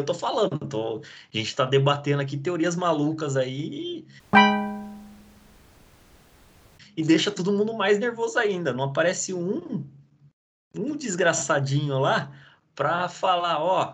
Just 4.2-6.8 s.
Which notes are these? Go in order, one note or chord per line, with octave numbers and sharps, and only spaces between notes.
G#3 G5 B5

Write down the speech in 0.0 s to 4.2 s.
eu tô falando. Tô- a gente está debatendo aqui teorias malucas aí